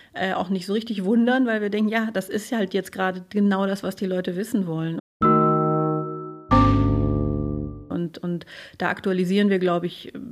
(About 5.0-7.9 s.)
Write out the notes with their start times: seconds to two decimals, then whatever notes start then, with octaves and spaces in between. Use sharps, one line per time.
5.22 D#3 A3 F#4 E6
6.51 G#1 D2 B3 C#4 C5 D6